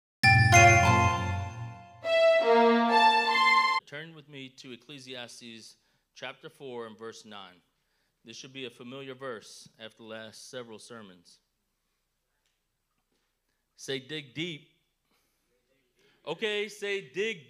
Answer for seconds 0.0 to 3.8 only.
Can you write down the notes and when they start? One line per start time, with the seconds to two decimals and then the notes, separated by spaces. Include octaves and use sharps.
0.23 F2 G#2 B2 G5 A6
0.52 F4 C#5 F#6 C7 D#7
0.83 F#2 A#2 C5 A5 C6
2.05 E5
2.44 A#3
2.91 A5
3.31 C6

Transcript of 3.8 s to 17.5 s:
Turn with me to Ecclesiastes chapter 4 and verse 9. This should be a familiar verse after the last several sermons. Say, dig deep. Okay, say, dig deep.